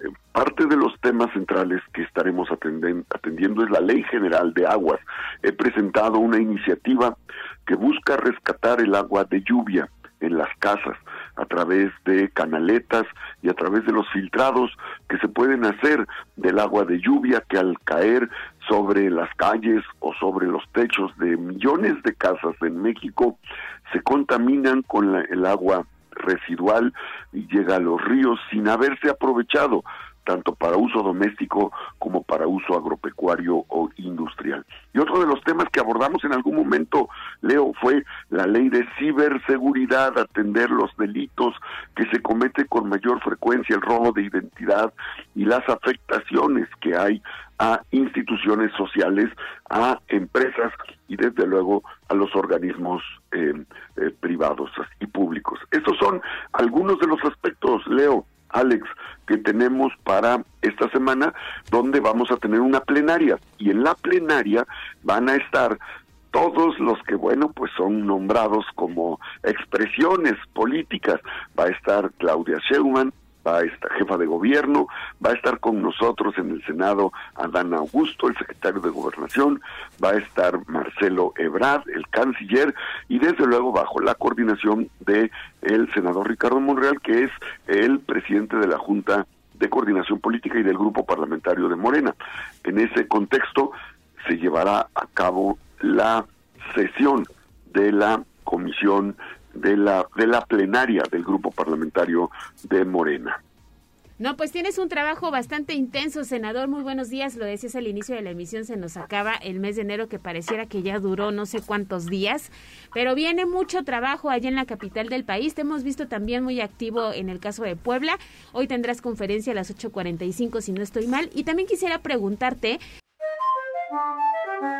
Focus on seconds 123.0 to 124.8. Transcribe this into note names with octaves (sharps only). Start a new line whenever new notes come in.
D#5
C6
C5
F5
D4
A5
E5
G4
C#4